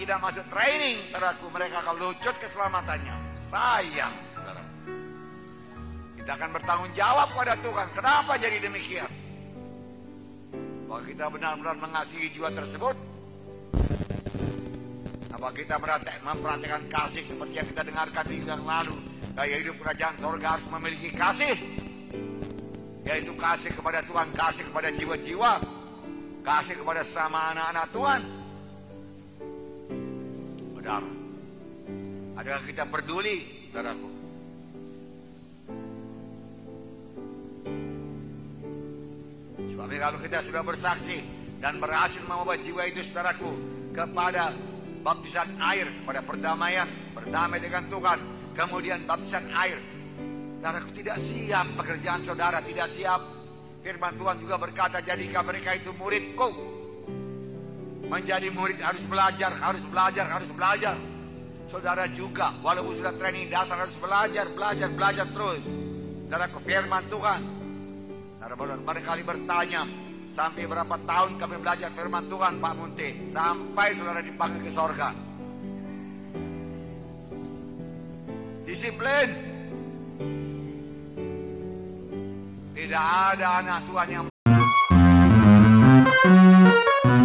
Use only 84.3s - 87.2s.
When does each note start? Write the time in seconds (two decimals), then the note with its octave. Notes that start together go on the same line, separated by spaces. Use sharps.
84.46 A#2
84.60 C#6
84.90 F2
85.30 A2
85.43 G#2
85.60 A2
85.82 C3
86.06 C5
86.24 F#3
86.65 A#4
86.87 C#5
87.04 B2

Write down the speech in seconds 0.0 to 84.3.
tidak masuk training, saudaraku, mereka akan lucut keselamatannya. Sayang, saudara. Kita akan bertanggung jawab pada Tuhan. Kenapa jadi demikian? Bahwa kita benar-benar mengasihi jiwa tersebut, apa kita memperhatikan kasih seperti yang kita dengarkan di yang lalu? Gaya hidup kerajaan sorga harus memiliki kasih. Yaitu kasih kepada Tuhan, kasih kepada jiwa-jiwa. Kasih kepada sama anak-anak Tuhan. Benar. Adakah kita peduli, saudaraku? Sebab kalau kita sudah bersaksi dan berhasil membawa jiwa itu, saudaraku, kepada baptisan air pada perdamaian, berdamai dengan Tuhan, kemudian baptisan air. Saudaraku tidak siap pekerjaan saudara, tidak siap. Firman Tuhan juga berkata, jadikan mereka itu muridku. Menjadi murid harus belajar, harus belajar, harus belajar. Saudara juga, walaupun sudah training dasar harus belajar, belajar, belajar terus. Saudaraku firman Tuhan. Saudara barangkali bertanya, Sampai berapa tahun kami belajar firman Tuhan Pak Munte Sampai saudara dipanggil ke sorga. Disiplin. Tidak ada anak Tuhan yang